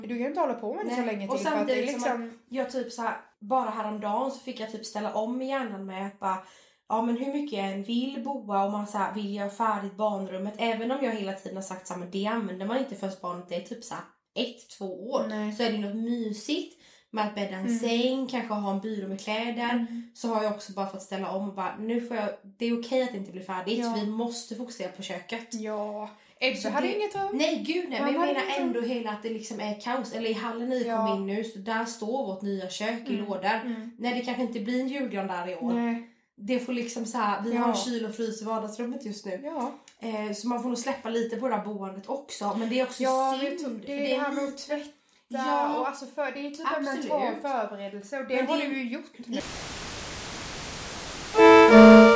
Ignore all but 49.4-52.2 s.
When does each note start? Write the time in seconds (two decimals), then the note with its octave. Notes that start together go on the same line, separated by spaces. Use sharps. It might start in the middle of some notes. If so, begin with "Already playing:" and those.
51.36 E4 A4
51.71 A3 A#4 D5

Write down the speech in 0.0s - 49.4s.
du kan inte hålla på med det så Nej. länge Och till för att det är samtidigt som liksom... Jag typ så här, bara häromdagen så fick jag typ ställa om i hjärnan med att bara Ja men hur mycket jag än vill boa och man så här, vill göra färdigt barnrummet även om jag hela tiden har sagt så här, men det använder man inte förrän barnet är typ så här ett, två år. Nej. Så är det något mysigt med att bädda en säng, kanske ha en byrå med kläder. Så har jag också bara fått ställa om och bara, nu får jag, det är okej att det inte blir färdigt Ja. vi måste fokusera på köket. Ja. Så hade det- inget rum. Nej gud nej, men jag menar ändå hela att det liksom är kaos. Eller i hallen när vi Ja. kom in nu, så där står vårt nya kök i lådor. Nej det kanske inte blir en julgran där i år. Nej. Det får liksom så här, vi Ja. har kyl och frys i vardagsrummet just nu. Ja. Eh, så man får nog släppa lite på det här boendet också. Men det är också Ja, synd. du, för det är det här med att tvätta Ja. och alltså för, det är typ en Absolut. mental förberedelse och det Men har du ju gjort nu.